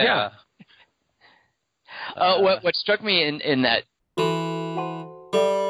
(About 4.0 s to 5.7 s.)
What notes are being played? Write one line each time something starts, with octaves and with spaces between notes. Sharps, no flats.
E3 F#4 A4 E5 A5 C6
F#4 C5 F#5 A5 C6
G3 A4 E5 B5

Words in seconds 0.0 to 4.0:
yeah. Uh, what what struck me in in that